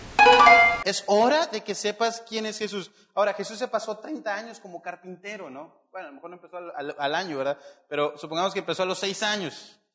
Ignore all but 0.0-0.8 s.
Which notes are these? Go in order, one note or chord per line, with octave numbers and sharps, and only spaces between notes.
G#5
B4
B5
D6
F5